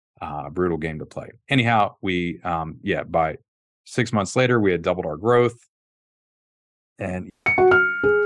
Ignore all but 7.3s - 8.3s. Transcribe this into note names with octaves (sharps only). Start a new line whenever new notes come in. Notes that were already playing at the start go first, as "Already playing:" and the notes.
C#7
F#4
F6
G#4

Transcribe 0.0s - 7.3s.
uh, brutal game to play. Anyhow, we um, yeah by six months later we had doubled our growth, and